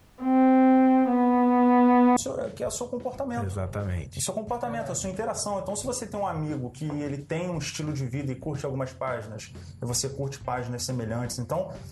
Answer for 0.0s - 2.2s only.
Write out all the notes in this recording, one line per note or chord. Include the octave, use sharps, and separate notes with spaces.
C4
B3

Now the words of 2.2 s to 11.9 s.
seu, que é o seu comportamento. Exatamente. O seu comportamento, a sua interação. Então, se você tem um amigo que ele tem um estilo de vida e curte algumas páginas, e você curte páginas semelhantes, então